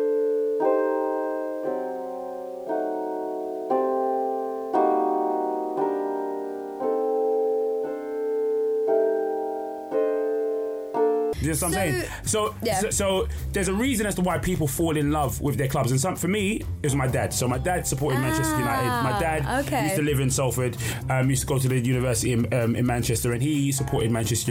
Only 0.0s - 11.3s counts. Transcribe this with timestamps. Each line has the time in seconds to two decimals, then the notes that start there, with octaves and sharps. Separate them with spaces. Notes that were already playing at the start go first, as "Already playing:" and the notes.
Already playing: D4 A4 C5
0.60 D#4 G4 C5
1.63 F#3 C4 G4 D5
2.67 A3 D#4 F#4
3.70 C4 G4 D5
4.73 G3 A#3 D#4 F#4
5.77 G3 D4 G4 A#4
6.80 C4 D#4 A4
7.83 D4 A4 C5
8.87 A3 D#4 G4 A#4
9.91 D4 A4 C5 D#5
10.94 A#3 D4 A4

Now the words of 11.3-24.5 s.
You know what I'm So- saying? So, Yeah. so, so there's a reason as to why people fall in love with their clubs. And some, for me, it was my dad. So my dad supported Manchester United. My dad Ah, okay. used to live in Salford, um, used to go to the university in, um, in Manchester, and he supported Manchester